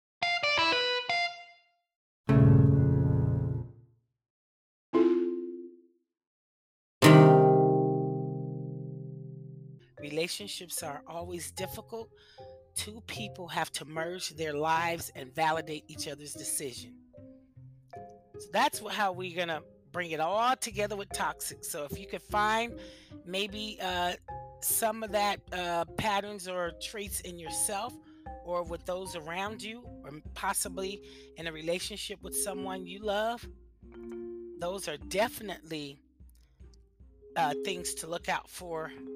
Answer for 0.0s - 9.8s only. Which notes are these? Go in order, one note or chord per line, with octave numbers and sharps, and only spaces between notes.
F5
D5
E4
B4
F5
A#1 G2 C#3 A3
A#1 F2
C4 E4 F4 A4
C3 D#3 G3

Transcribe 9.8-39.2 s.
Relationships are always difficult. Two people have to merge their lives and validate each other's decision. So that's how we're going to bring it all together with toxic. So if you could find maybe uh, some of that uh, patterns or traits in yourself or with those around you, or possibly in a relationship with someone you love, those are definitely uh, things to look out for